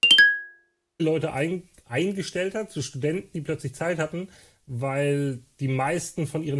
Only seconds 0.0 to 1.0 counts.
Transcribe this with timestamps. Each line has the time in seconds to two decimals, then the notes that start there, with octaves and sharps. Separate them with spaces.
0.03 F7
0.11 G7
0.18 G#6